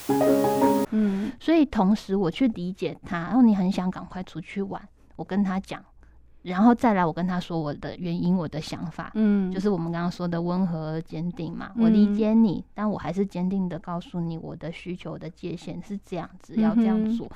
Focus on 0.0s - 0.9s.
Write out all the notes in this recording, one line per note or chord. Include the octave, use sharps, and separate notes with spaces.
C#3 G#5
D#5
G#3 C#4
C#3 G#5
G#3 C#4 A#5